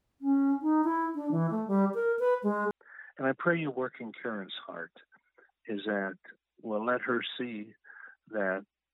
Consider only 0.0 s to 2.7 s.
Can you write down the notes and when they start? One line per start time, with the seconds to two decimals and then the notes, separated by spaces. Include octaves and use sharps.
0.21 C#4
0.62 D#4
0.84 E4
1.15 D4
1.31 E3
1.51 A3
1.68 G3
1.95 A#4
2.19 B4
2.43 G#3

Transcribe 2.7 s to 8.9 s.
And I pray you work in Karen's heart is that will let her see that